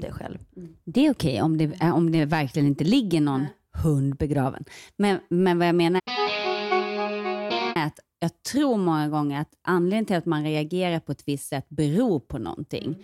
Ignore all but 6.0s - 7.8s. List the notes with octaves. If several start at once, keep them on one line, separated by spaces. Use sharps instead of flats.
B3
G#4
G#3
F#4
F#4
G#4
F#4
A#3 F4
F#4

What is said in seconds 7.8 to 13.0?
är att jag tror många gånger att anledningen till att man reagerar på ett visst sätt beror på någonting.